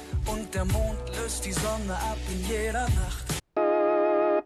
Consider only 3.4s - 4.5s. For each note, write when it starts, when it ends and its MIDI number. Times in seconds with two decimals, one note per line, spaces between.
3.57 4.39 63
3.57 4.39 65
3.57 4.39 68
3.57 4.39 75